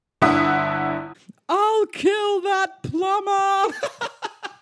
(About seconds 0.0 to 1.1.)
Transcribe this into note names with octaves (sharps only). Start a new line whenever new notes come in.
G1 D3 E4 E5 F#5 D#6